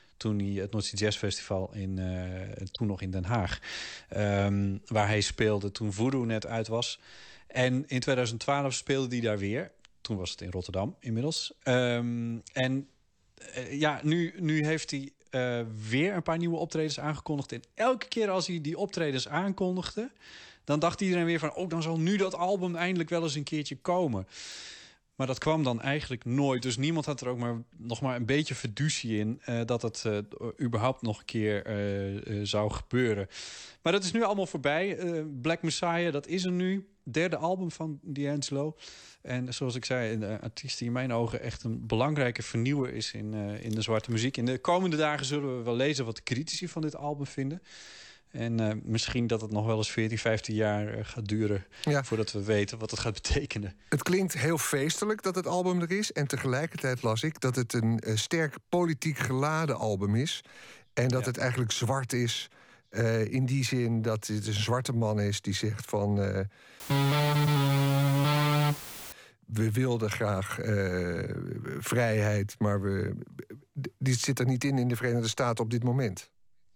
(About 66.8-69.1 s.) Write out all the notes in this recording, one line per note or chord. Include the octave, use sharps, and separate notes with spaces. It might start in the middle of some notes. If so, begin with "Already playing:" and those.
C#3
D3
D3
D3
C#3
D3